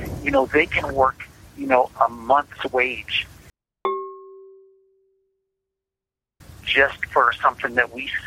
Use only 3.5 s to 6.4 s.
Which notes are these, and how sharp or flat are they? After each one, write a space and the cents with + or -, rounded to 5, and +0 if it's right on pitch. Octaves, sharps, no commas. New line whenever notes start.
G4 -30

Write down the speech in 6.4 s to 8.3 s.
just for something that we